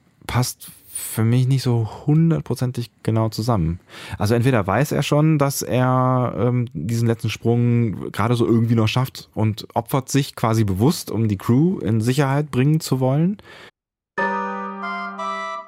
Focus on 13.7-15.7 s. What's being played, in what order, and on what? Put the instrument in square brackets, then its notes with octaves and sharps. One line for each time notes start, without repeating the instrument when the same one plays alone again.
[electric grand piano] G3 G4 D#6 [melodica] B4 [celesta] C#5 A#5 A6
[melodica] F5 C6
E5 B5 D6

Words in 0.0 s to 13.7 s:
passt für mich nicht so hundertprozentig genau zusammen. Also entweder weiß er schon, dass er ähm, diesen letzten Sprung gerade so irgendwie noch schafft und opfert sich quasi bewusst, um die Crew in Sicherheit bringen zu wollen.